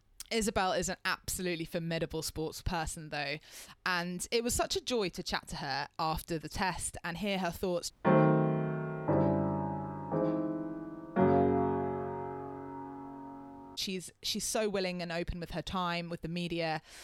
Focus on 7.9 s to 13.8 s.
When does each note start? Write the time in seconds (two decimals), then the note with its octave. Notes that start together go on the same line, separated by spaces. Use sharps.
8.05 D#3 F#3 A3 C4
9.08 F#2 D3 G3 C4 E4
10.12 E3 G#3 C4 D#4
11.16 F#2 C#3 F#3 A#3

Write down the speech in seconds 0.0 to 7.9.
Isabel is an absolutely formidable sports person, though, and it was such a joy to chat to her after the test and hear her thoughts.